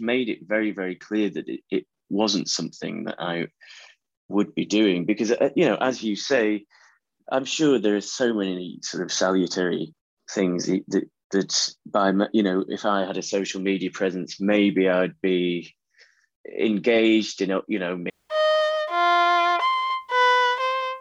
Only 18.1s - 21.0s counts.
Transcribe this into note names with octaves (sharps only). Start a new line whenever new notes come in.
D#5
F4
C6
B4
C5